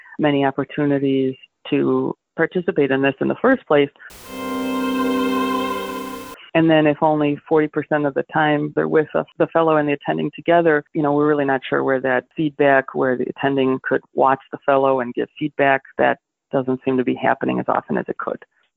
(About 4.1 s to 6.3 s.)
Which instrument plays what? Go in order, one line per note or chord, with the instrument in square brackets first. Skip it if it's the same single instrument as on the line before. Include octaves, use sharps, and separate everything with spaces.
[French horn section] G2 C4 [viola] A#4 C5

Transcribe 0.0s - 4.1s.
many opportunities to participate in this in the first place.